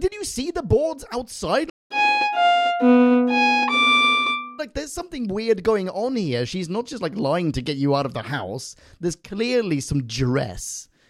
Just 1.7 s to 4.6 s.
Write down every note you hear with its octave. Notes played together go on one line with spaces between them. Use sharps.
G#5
F5
B3
G#5
D6